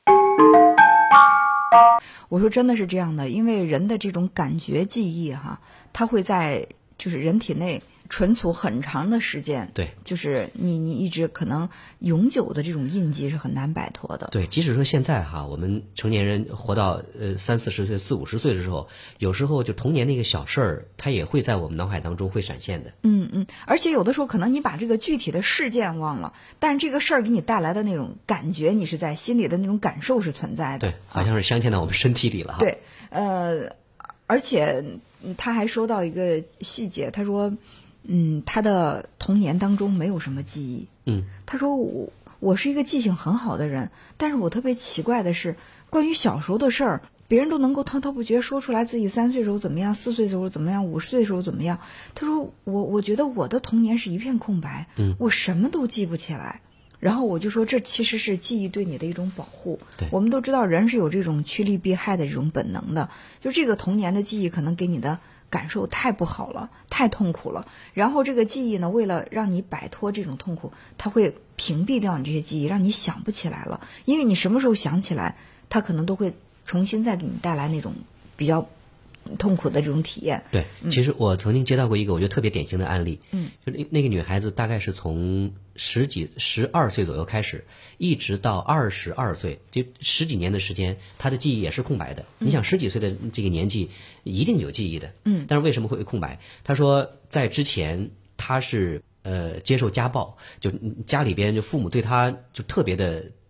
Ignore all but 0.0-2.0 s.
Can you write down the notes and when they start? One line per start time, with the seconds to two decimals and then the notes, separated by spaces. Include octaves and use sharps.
0.07 G4 G#5
0.38 D#4 A4 C6
0.54 F5
0.78 G#5 A5 G6
1.11 G#5 C#6 D6 F6
1.72 F5 A#5 D6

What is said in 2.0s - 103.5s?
我说真的是这样的，因为人的这种感觉记忆哈，它会在就是人体内。存储很长的时间，对，就是你你一直可能永久的这种印记是很难摆脱的。对，即使说现在哈，我们成年人活到呃三四十岁、四五十岁的时候，有时候就童年那个小事儿，它也会在我们脑海当中会闪现的。嗯嗯，而且有的时候可能你把这个具体的事件忘了，但是这个事儿给你带来的那种感觉，你是在心里的那种感受是存在的。对，好像是镶嵌到我们身体里了哈。对，呃，而且他还说到一个细节，他说。嗯，他的童年当中没有什么记忆。嗯，他说我我是一个记性很好的人，但是我特别奇怪的是，关于小时候的事儿，别人都能够滔滔不绝说出来自己三岁时候怎么样，四岁时候怎么样，五十岁时候怎么样。他说我我觉得我的童年是一片空白，嗯，我什么都记不起来。然后我就说这其实是记忆对你的一种保护。我们都知道人是有这种趋利避害的这种本能的，就这个童年的记忆可能给你的。感受太不好了，太痛苦了。然后这个记忆呢，为了让你摆脱这种痛苦，它会屏蔽掉你这些记忆，让你想不起来了。因为你什么时候想起来，它可能都会重新再给你带来那种比较痛苦的这种体验。对，其实我曾经接到过一个我觉得特别典型的案例，嗯，就那那个女孩子大概是从十几、十二岁左右开始，一直到二十二岁，就十几年的时间，她的记忆也是空白的。你想十几岁的这个年纪，一定有记忆的，嗯，但是为什么会空白？她说在之前她是呃接受家暴，就家里边就父母对她就特别的